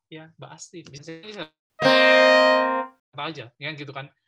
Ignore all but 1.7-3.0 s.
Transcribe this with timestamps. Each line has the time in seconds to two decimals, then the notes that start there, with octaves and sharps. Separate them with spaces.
1.82 A#3 C4 D#5